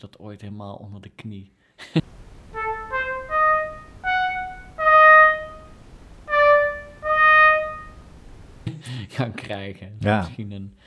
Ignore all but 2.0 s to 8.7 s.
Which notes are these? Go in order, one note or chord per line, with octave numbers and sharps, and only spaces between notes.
A4
C5
D#5
F#5
D#5
D5
D#5